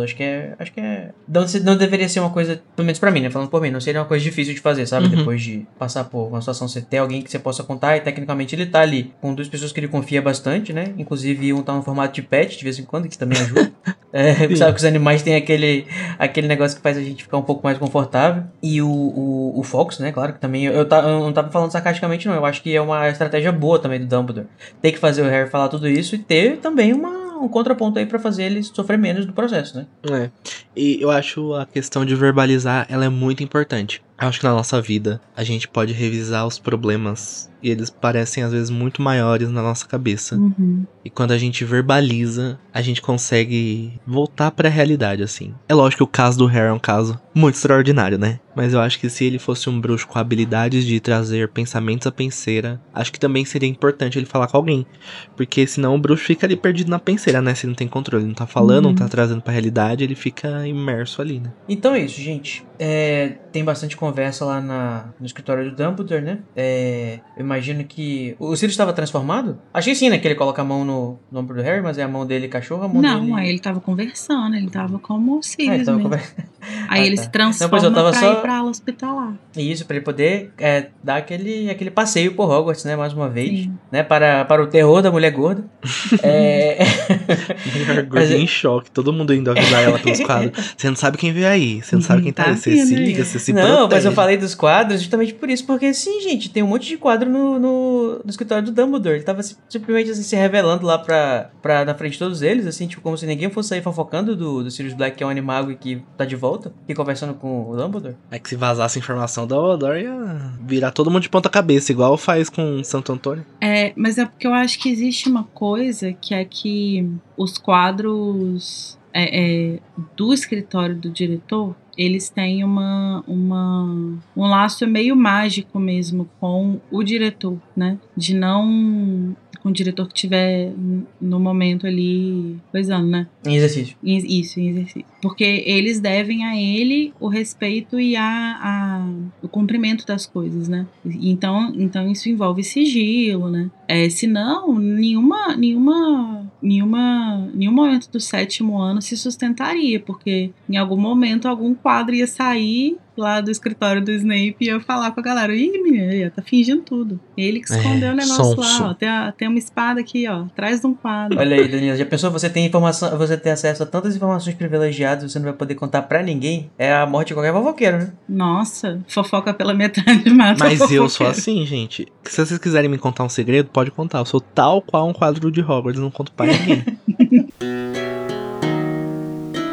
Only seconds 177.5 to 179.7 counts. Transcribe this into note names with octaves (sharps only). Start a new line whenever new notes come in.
B2
G4 C#5 E5 G#5
G#3
D#3 F#3 A#3 D#4
D4 E4 D#5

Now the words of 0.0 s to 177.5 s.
Acho que é. Acho que é. Não, não deveria ser uma coisa, pelo menos pra mim, né? Falando por mim, não seria uma coisa difícil de fazer, sabe? Uhum. Depois de passar por uma situação, você ter alguém que você possa contar e tecnicamente ele tá ali com duas pessoas que ele confia bastante, né? Inclusive um tá no formato de pet de vez em quando, que também ajuda. é, sabe que os animais têm aquele, aquele negócio que faz a gente ficar um pouco mais confortável. E o, o, o Fox, né? Claro que também. Eu, tá, eu não tava falando sarcasticamente, não. Eu acho que é uma estratégia boa também do Dumbledore. Ter que fazer o Harry falar tudo isso e ter também uma, um contraponto aí pra fazer ele sofrer menos do processo, né? É. E eu acho a questão de verbalizar, ela é muito importante. Eu acho que na nossa vida a gente pode revisar os problemas e eles parecem às vezes muito maiores na nossa cabeça. Uhum. E quando a gente verbaliza, a gente consegue voltar pra realidade, assim. É lógico que o caso do Harry é um caso muito extraordinário, né? Mas eu acho que se ele fosse um bruxo com habilidades de trazer pensamentos à penseira, acho que também seria importante ele falar com alguém. Porque senão o bruxo fica ali perdido na penseira, né? Se ele não tem controle, não tá falando, não Uhum. tá trazendo pra realidade, ele fica imerso ali, né? Então é isso, gente. É, tem bastante conversa lá na, no escritório do Dumbledore, né? É, eu imagino que. O Sirius estava transformado? Achei sim, né? Que ele coloca a mão no, no ombro do Harry, mas é a mão dele cachorro, a mão Não, dele. aí ele tava conversando, ele tava como o Ah, ele Sirius tava mesmo. conver- Aí Ah, ele tá. se Não, transforma tava pra só- ir pra ala hospitalar. Isso, pra ele poder é, dar aquele, aquele passeio por Hogwarts, né? Mais uma vez. Sim. Né, para, para o terror da mulher gorda. é... E a gordinha em choque, todo mundo indo avisar ela pelos quadros. Você não sabe quem veio aí, você não sabe quem tá, Tá aí. Você vindo se liga, você se Não, mas eu protege. falei dos quadros justamente por isso, porque sim, gente, tem um monte de quadro no, no, no escritório do Dumbledore. Ele tava si- simplesmente assim, se revelando lá pra, pra, na frente de todos eles, assim, tipo, como se ninguém fosse sair fofocando do, do Sirius Black, que é um animago e que tá de volta, e conversando com o Dumbledore. É que se vazasse informação da Dumbledore ia virar todo mundo de ponta cabeça, igual faz com Santo Antônio. É, mas é porque eu acho que existe uma coisa que é que os quadros é, é, do escritório do diretor, eles têm uma, uma, um laço meio mágico mesmo com o diretor, né? De não. Com o diretor que tiver no momento ali coisando, né? Em exercício. Isso, em exercício. Porque eles devem a ele o respeito e a, a- o cumprimento das coisas, né? Então, então isso envolve sigilo, né? É, senão, nenhuma, nenhuma, nenhuma, nenhum momento do sétimo ano se sustentaria, porque em algum momento algum quadro ia sair lá do escritório do Snape e ia falar com a galera, ih, menina, tá fingindo tudo. Ele que É, escondeu o negócio sonso. lá, ó. Tem, a- tem uma espada aqui, ó, atrás de um quadro. Olha aí, Danilo, já pensou você tem informação, você tem acesso a tantas informações privilegiadas, você não vai poder contar pra ninguém? É a morte de qualquer fofoqueiro, né? Nossa, fofoca pela metade, mata Mas eu sou assim, gente. Se vocês quiserem me contar um segredo, pode contar. Eu sou tal qual um quadro de Hogwarts, não conto pra ninguém.